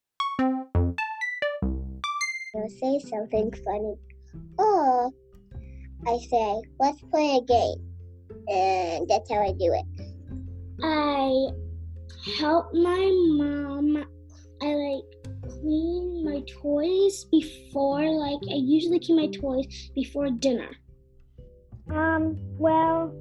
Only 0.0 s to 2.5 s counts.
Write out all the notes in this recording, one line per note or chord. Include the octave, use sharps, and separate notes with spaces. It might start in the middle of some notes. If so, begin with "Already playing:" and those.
C#6
C4
F2
A5
B6
D5
C2
D6
C7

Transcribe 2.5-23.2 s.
or say something funny. Or I say, let's play a game. And that's how I do it. I help my mom. I like clean my toys before, like, I usually clean my toys before dinner. Um, well,